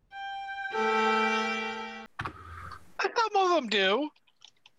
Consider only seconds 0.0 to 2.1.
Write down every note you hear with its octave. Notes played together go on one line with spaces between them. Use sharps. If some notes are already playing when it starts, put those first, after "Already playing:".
G5
A3 G4 A4 A#4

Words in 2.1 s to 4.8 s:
Some of them do.